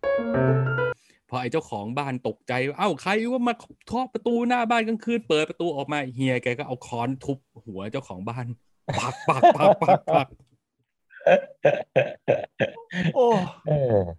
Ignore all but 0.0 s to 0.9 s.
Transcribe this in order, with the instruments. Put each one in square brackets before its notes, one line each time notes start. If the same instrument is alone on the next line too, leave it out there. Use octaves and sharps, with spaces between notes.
[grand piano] C#5
A#3
C3
A4
F6
B4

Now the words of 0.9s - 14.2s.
พอไอ้เจ้าของบ้านตกใจว่าเอ้าใครว่ามาเคาะประตูหน้าบ้านกลางคืนเปิดประตูออกมาเฮียแกก็เอาค้อนทุบหัวเจ้าของบ้านปักปักปักปักปักโอ้เออ